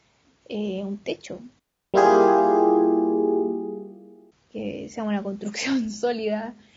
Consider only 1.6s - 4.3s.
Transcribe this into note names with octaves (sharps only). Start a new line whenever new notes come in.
G3 A#3 E4 F4 G4 G#4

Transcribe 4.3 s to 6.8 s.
que sea una construcción sólida,